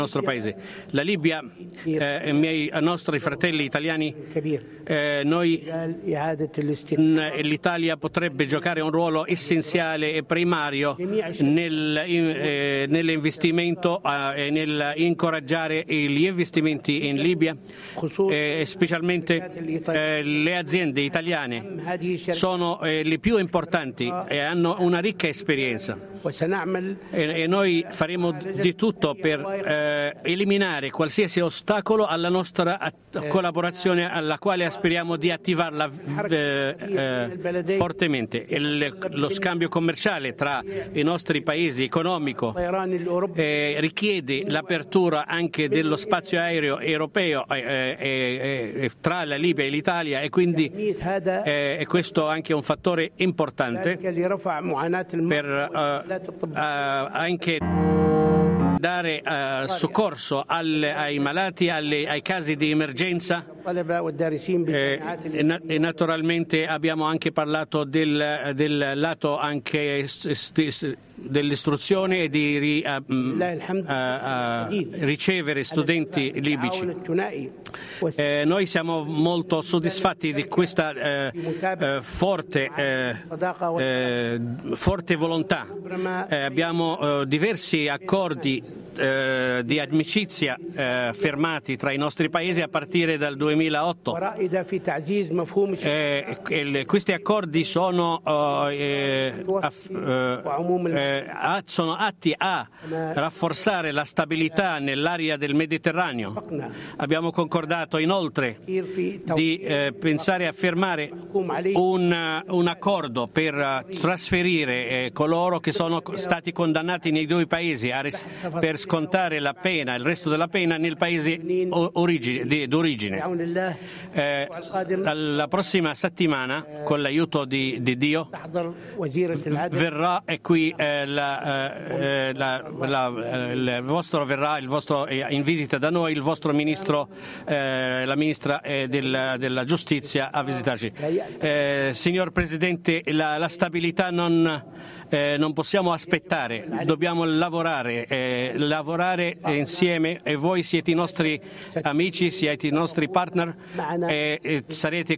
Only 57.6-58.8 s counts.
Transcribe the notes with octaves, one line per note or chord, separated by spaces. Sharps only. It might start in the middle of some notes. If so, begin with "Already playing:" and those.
Already playing: F2 G#2
D#3
F2
C#3 F3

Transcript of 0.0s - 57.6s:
nostro paese. La Libia, eh, miei nostri fratelli italiani, eh, noi, l'Italia potrebbe giocare un ruolo essenziale e primario nel, eh, nell'investimento e nel incoraggiare gli investimenti in Libia, eh, specialmente eh, le aziende italiane sono eh, le più importanti e hanno una ricca esperienza e, noi faremo di tutto per eh, eliminare qualsiasi ostacolo alla nostra collaborazione alla quale aspiriamo di attivarla eh, eh, fortemente. Il, lo scambio commerciale tra i nostri paesi economico eh, richiede l'apertura anche dello spazio aereo europeo eh, eh, tra la Libia e l'Italia e quindi questo anche un fattore importante per anche